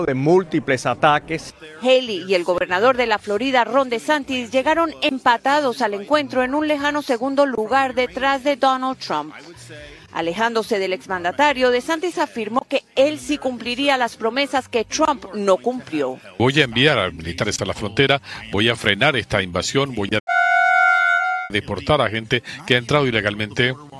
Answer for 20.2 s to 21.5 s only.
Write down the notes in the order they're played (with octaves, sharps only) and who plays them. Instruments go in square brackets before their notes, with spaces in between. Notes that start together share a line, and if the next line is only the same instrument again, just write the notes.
[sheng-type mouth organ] F5 F#5